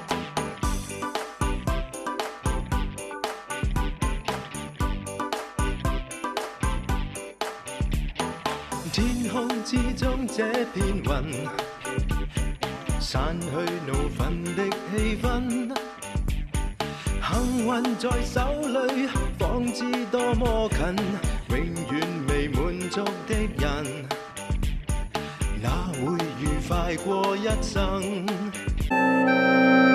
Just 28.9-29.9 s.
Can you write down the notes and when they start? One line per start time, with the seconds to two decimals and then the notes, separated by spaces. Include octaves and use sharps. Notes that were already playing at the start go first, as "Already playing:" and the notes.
Already playing: C2 C3 F#3 C4 A5
29.27 G5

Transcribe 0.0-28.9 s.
过？这片云，散去怒愤的气氛。幸运在手里，方知多么近。永远未满足的人，哪会愉快过一生？